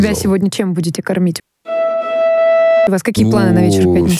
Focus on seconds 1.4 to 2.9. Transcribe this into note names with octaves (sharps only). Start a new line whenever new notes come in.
E5
E5
E5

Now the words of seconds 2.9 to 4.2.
У вас какие планы на вечер Ну, пятницы?